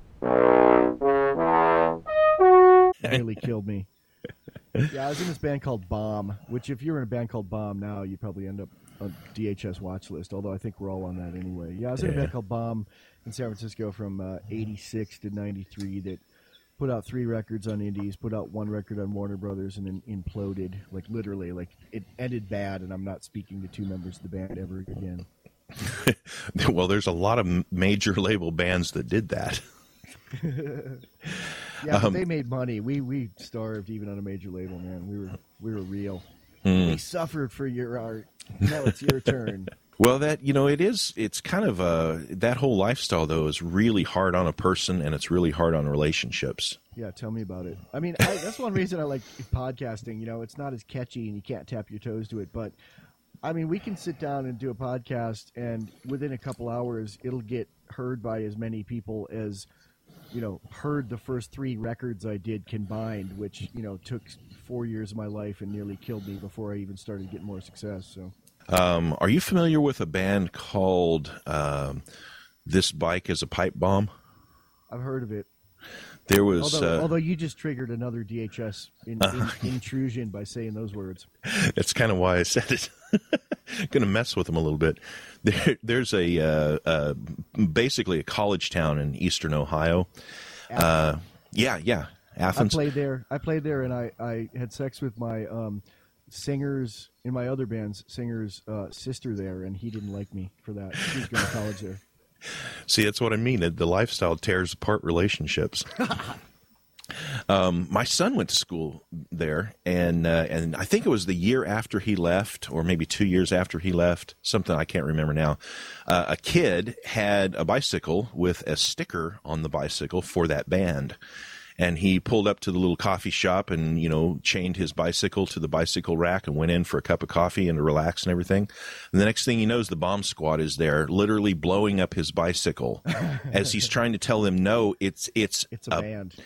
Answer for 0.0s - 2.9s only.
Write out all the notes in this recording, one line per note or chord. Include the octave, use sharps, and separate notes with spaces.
B1
C#3
E2
D#5
F#4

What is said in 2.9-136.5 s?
it nearly killed me. Yeah, I was in this band called Bomb, which if you're in a band called Bomb now, you probably end up on DHS watch list, although I think we're all on that anyway. Yeah, I was in a band called Bomb in San Francisco from uh, 86 to 93 that put out three records on indies, put out one record on Warner Brothers, and then imploded. Like, literally, like, it ended bad, and I'm not speaking to two members of the band ever again. well, there's a lot of major label bands that did that. Yeah, Um, they made money. We we starved even on a major label, man. We were we were real. Hmm. We suffered for your art. Now it's your turn. Well, that you know, it is. It's kind of uh, that whole lifestyle though is really hard on a person, and it's really hard on relationships. Yeah, tell me about it. I mean, I, that's one reason I like podcasting. You know, it's not as catchy and you can't tap your toes to it, but I mean, we can sit down and do a podcast, and within a couple hours, it'll get heard by as many people as you know heard the first three records I did combined, which you know took four years of my life and nearly killed me before I even started getting more success. So. Um, are you familiar with a band called um, "This Bike Is a Pipe Bomb"? I've heard of it. There was Although, uh, although you just triggered another DHS in, in, intrusion by saying those words. That's kind of why I said it. Going to mess with them a little bit. There, there's a uh, uh, basically a college town in eastern Ohio. Uh, yeah, yeah, I played there. I played there, and I, I had sex with my um, singer's in my other band's singer's uh, sister there, and he didn't like me for that. He was going to college there. See, that's what I mean. The lifestyle tears apart relationships. um, my son went to school there, and uh, and I think it was the year after he left, or maybe two years after he left, something I can't remember now. Uh, a kid had a bicycle with a sticker on the bicycle for that band. And he pulled up to the little coffee shop and, you know, chained his bicycle to the bicycle rack and went in for a cup of coffee and to relax and everything. And the next thing he knows, the bomb squad is there, literally blowing up his bicycle as he's trying to tell them, no, it's, it's, It's a band.